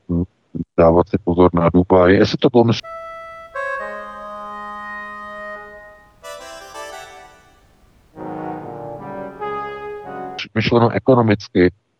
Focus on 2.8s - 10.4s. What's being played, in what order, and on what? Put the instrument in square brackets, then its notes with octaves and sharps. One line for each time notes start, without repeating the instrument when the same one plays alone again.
[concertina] E5
C5 C#5
G#3 D#5
[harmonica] B4 D5 E5
C4 E4
G4
E4 A4 D5
G4 E5 F#5
[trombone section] G#2 B2 D#3 F#3
A#2 D3
F#2 C#3 F#3 G3
C#2 G#4
G2 C#3 F#3 G#3 F#4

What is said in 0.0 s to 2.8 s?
dávat si pozor na Dubaj. Jestli to bylo